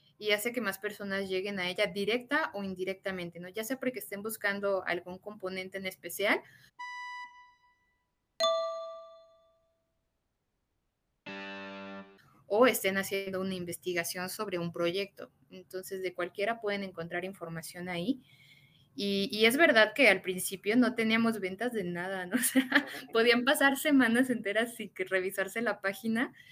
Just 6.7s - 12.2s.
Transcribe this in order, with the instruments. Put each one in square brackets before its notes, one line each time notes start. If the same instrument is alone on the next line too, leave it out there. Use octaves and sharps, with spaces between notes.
[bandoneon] B5
[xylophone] E5 D6
[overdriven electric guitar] G3 D4